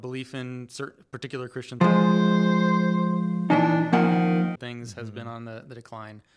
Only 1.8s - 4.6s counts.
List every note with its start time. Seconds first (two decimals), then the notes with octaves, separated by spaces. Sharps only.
1.81 F3 G#3 C5
3.50 A#2 E3 D4 D#4
3.93 D#3 F3 A#3 F#5